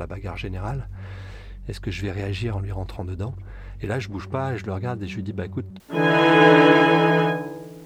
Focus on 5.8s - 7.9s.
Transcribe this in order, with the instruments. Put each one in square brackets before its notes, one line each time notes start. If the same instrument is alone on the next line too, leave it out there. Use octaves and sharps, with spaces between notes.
[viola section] D3 E3 D#4 G#5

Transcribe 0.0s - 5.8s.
la bagarre générale? Est-ce que je vais réagir en lui rentrant dedans? Et là, je bouge pas et je le regarde et je lui dis Bah écoute,